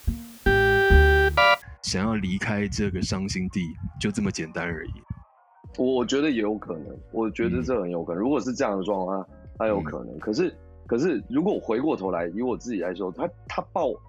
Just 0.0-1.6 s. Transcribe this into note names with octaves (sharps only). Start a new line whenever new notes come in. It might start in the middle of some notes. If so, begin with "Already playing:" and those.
A#3
A1 G#3 G4
D2 E4
D5 F5 B5